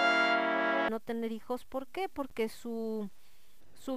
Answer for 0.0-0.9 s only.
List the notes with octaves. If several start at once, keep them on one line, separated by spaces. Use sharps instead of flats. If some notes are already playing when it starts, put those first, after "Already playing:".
Already playing: G3 A#3 C#4 E4 F5